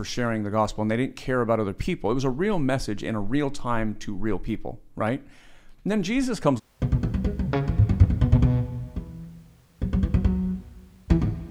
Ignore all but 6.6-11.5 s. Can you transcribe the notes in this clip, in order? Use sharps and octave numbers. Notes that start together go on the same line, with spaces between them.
B2
B2
E3
F#3
G#3
F#3
B2
C#3
E3
G#2
F#2
F#2
G#2
B2
B2
B2
E3
F#3
F#3
E3
F#3
F#3
E3
G#2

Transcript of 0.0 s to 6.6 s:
sharing the gospel and they didn't care about other people. It was a real message in a real time to real people, right? And then Jesus comes